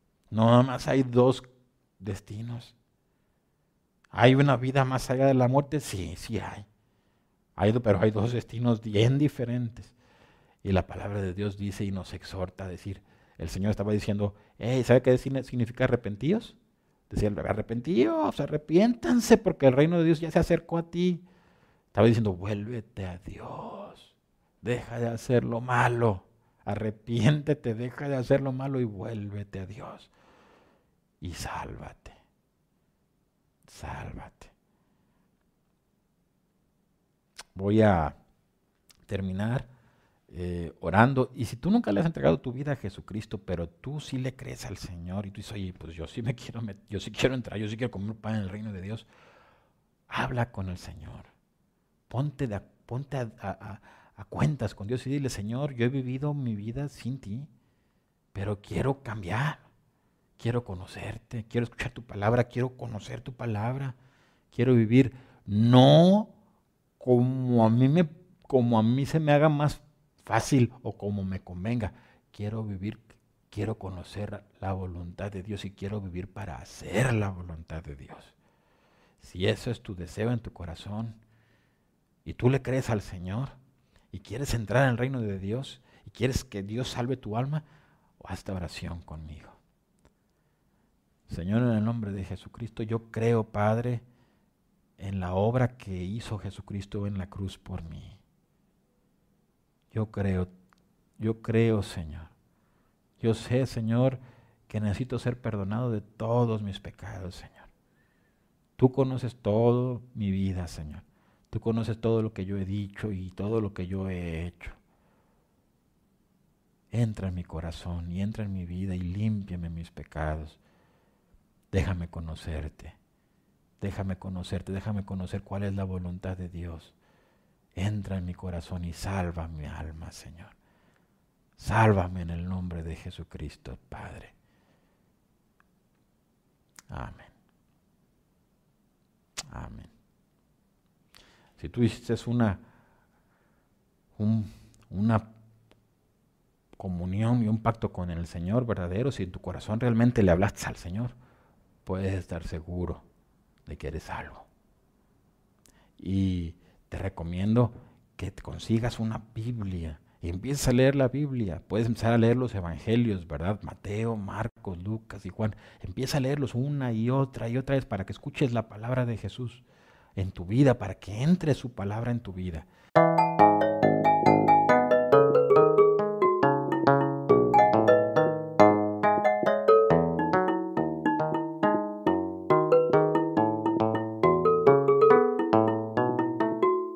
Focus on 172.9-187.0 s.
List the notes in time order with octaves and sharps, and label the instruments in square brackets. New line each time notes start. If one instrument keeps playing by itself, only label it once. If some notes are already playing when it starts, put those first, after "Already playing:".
[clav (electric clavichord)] E3 [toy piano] D#5 F#5
[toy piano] F#5 A5
[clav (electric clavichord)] G#2 [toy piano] E5 G#5
[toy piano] C#5 E5
[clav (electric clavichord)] G#1 [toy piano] D#5 F#5
[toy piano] E5 G#5
[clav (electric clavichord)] G#1 [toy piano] F#5 A5
[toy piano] E5 G#5
[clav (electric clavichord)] B3 [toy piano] D#5 F#5
[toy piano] B4 D#5
[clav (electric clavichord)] C#3 [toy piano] A4 C#5
[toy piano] B4
G#4
[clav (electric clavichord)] D#3 [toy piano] A4
[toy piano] G#4
[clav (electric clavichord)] G#3
[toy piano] F#4
[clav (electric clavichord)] C#3 [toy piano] D#4
[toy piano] E4
[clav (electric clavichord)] C#3
[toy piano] E4
[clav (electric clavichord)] B1 [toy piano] G#4
[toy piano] G#5
D#5 F#5
[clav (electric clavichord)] A2
[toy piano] B4 D#5
[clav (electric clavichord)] D#3 [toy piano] B4 D#5
[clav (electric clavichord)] G#2 [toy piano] D#5 F#5
[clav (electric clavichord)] G#3 [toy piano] E5 G#5
[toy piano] D#5 F#5
[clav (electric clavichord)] G#3 [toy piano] C#5 E5
[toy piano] A4 C#5
[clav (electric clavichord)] E2 [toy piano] E4
[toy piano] D#4
[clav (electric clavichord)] F#3
[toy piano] E4
[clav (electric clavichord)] D#2 [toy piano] E4
[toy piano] D#4
[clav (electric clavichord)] D#3
[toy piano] E4
[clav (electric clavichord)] G#3 [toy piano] D#4
[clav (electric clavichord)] F#2 [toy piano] E4
[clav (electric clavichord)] D#3 [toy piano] F#4
[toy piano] B4
[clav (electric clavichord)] D#3 [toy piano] G#4
[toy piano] E4
[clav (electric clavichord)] A2 [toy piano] D#4
[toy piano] E4
[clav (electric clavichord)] A2
[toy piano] E4
[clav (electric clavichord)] E2 [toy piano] F#4
[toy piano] A4
[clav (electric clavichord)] C#3 [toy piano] G#4
[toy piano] G#4
A4
[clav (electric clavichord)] B3 [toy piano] G#4
[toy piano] E4
[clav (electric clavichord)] A2
[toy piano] E4
[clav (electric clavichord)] B2 [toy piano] D#4
[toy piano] E4
[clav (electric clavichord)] A3 [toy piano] E4
[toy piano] F#4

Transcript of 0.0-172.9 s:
No, nada más hay dos destinos. ¿Hay una vida más allá de la muerte? Sí, sí hay. hay. Pero hay dos destinos bien diferentes. Y la palabra de Dios dice y nos exhorta a decir, el Señor estaba diciendo, ¿sabe qué significa arrepentíos? Decía, arrepentíos, arrepiéntanse porque el reino de Dios ya se acercó a ti. Estaba diciendo, vuélvete a Dios, deja de hacer lo malo, arrepiéntete, deja de hacer lo malo y vuélvete a Dios. Y sálvate sálvate. Voy a terminar eh, orando. Y si tú nunca le has entregado tu vida a Jesucristo, pero tú sí le crees al Señor y tú dices, oye, pues yo sí me quiero, yo sí quiero entrar, yo sí quiero comer pan en el reino de Dios, habla con el Señor. Ponte, ponte a cuentas con Dios y dile, Señor, yo he vivido mi vida sin ti, pero quiero cambiar quiero conocerte, quiero escuchar tu palabra, quiero conocer tu palabra, quiero vivir no como a mí me como a mí se me haga más fácil o como me convenga. Quiero vivir, quiero conocer la voluntad de Dios y quiero vivir para hacer la voluntad de Dios. Si eso es tu deseo en tu corazón y tú le crees al Señor y quieres entrar en el reino de Dios y quieres que Dios salve tu alma, haz esta oración conmigo. Señor, en el nombre de Jesucristo, yo creo, Padre, en la obra que hizo Jesucristo en la cruz por mí. Yo creo, yo creo, Señor. Yo sé, Señor, que necesito ser perdonado de todos mis pecados, Señor. Tú conoces todo mi vida, Señor. Tú conoces todo lo que yo he dicho y todo lo que yo he hecho. Entra en mi corazón y entra en mi vida y límpiame mis pecados déjame conocerte, déjame conocerte, déjame conocer cuál es la voluntad de Dios. Entra en mi corazón y salva mi alma, Señor. Sálvame en el nombre de Jesucristo, Padre. Amén. Amén. Si tú hiciste una, una comunión y un pacto con el Señor verdadero, si en tu corazón realmente le hablaste al Señor, puedes estar seguro de que eres salvo. Y te recomiendo que te consigas una Biblia y empieces a leer la Biblia. Puedes empezar a leer los evangelios, ¿verdad? Mateo, Marcos, Lucas y Juan. Empieza a leerlos una y otra y otra vez para que escuches la palabra de Jesús en tu vida, para que entre su palabra en tu vida.